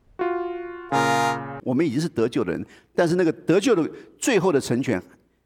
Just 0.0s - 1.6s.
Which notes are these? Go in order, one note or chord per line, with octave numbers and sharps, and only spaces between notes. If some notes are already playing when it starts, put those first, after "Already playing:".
F4 F#4
A#2 C#3 F4 G#4 A#4